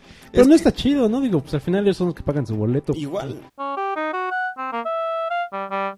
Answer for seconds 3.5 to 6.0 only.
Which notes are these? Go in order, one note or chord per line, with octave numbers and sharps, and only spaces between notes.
C#4
G4
D#4
F#4
F#5
C4
A#3
E5
F5
G3
G3